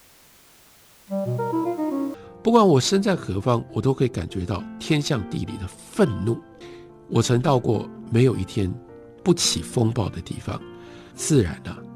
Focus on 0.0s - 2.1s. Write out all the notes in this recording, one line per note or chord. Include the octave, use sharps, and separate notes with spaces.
G3
B2
A#4
E4
F4
D#4
C#4